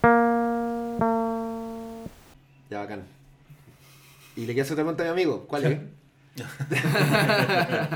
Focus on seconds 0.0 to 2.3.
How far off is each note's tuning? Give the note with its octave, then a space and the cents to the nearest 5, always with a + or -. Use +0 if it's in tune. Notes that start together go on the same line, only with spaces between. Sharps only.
A#3 +10
A#3 -45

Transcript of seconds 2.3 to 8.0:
Ya, bacán. Y le quiero hacer otra pregunta a mi amigo. ¿Cuál es?